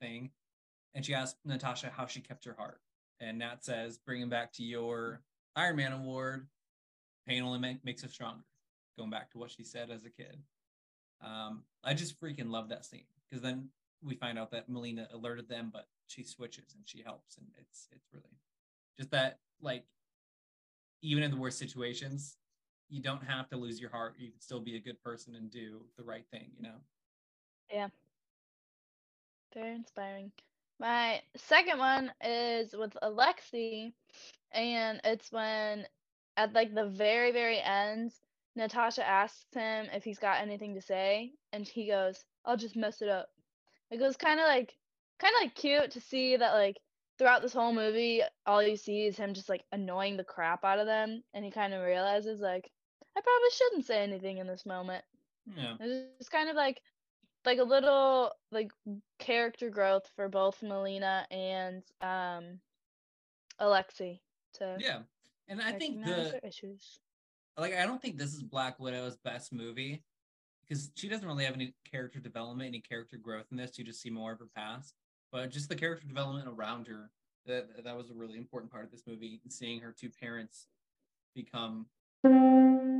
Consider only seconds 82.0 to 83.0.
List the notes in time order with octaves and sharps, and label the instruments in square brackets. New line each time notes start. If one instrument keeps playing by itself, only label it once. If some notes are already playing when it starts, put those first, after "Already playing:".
[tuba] C4